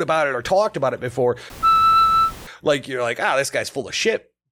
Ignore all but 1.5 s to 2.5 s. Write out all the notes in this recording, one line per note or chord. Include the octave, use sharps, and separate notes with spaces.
E6